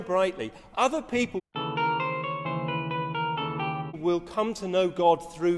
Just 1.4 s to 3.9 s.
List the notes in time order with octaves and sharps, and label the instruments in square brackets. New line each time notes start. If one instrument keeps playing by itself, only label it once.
[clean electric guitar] D#2 C#3 E3 A4
A#4
C5
C#5
D#2 C#3 E3 C5
B4
B4
A#4
D#2 C#3 E3 A4
G4